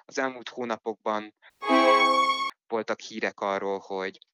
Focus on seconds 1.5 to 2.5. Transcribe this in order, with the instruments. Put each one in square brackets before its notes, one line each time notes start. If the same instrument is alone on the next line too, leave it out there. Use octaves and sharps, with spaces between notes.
[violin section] C4 E4 G#4 C#6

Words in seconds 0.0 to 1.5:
Az elmúlt hónapokban